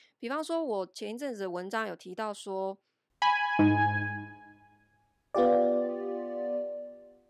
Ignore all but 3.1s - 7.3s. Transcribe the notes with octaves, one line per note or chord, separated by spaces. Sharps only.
G#5 B5
G#2
B3 F4 G4 D5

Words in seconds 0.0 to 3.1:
比方说，我前一阵子的文章有提到说，